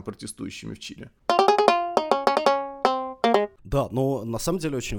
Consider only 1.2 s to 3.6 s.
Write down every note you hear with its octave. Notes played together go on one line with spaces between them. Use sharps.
F4
G4
G#4
G#4
F4
D#4
C#4
C#4
D#4
C#4
C4
A#3
G#3